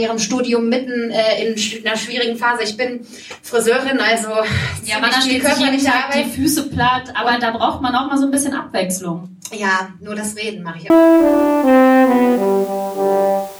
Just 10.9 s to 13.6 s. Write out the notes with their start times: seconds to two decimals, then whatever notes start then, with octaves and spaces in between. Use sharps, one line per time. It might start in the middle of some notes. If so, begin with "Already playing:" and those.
Already playing: E4
11.20 F#2 F#3 D4
11.63 C4
12.06 E2 B2 F#3 B3
12.36 G3
12.65 G3
12.93 G2 D3 F#3 G3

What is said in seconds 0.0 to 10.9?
ihrem Studium mitten äh, in einer schwierigen Phase. Ich bin Friseurin, also Ja, man sich jeden körperliche Tag die Arbeit. Füße platt, aber da braucht man auch mal so ein bisschen Abwechslung. Ja, nur das Reden mache ich